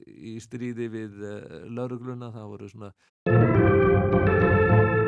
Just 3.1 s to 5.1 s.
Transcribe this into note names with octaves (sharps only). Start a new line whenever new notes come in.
A#2 F3 A4
E4
G2 F3 G4
G2 F3
G2 F3 G4
A4
G2 F3 A4
A2 F3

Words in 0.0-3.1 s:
í stríði við uh, laurugluna, það voru svona